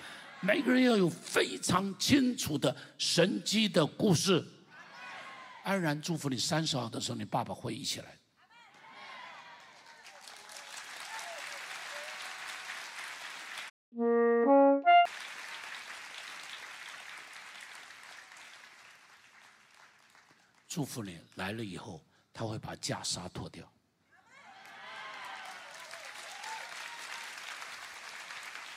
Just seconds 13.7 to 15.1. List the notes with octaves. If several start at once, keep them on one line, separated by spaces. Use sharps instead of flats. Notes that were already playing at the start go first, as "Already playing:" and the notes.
A#3
C#4
F5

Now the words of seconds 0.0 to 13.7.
每个人要有非常清楚的神迹的故事。安然祝福你三十号的时候，你爸爸会一起来。